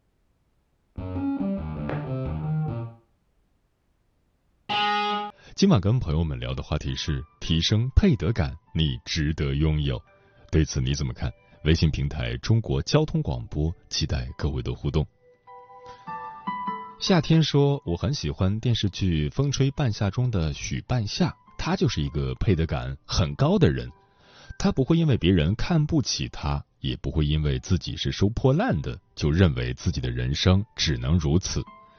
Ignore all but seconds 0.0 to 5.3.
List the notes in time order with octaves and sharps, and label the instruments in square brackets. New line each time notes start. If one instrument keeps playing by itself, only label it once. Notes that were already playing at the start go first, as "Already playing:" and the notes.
[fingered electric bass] F#2
C#4
G3
D#2
D2
D3
C3
D#2
D#3
A#2
[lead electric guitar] G#3 [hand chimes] G#5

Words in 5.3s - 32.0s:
今晚跟朋友们聊的话题是提升配得感，你值得拥有。对此你怎么看？微信平台中国交通广播，期待各位的互动。夏天说我很喜欢电视剧《风吹半夏》中的许半夏。他就是一个配得感很高的人，他不会因为别人看不起他，也不会因为自己是收破烂的，就认为自己的人生只能如此。